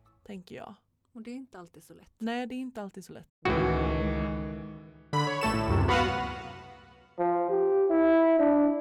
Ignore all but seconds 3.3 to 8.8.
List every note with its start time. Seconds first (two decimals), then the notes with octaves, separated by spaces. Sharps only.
3.45 C#2 A2 D#3 E3 F#4
5.13 D3 B5
5.27 C#5
5.41 A1 A3 A4 E7
5.54 A2
5.68 C#2 F#2 C3
5.88 B3 F#4 B4 F5 F#5
7.19 F3
7.49 G4
7.90 E4
8.39 D4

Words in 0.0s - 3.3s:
tänker jag. Och det är inte alltid så lätt. Nej, det är inte alltid så lätt.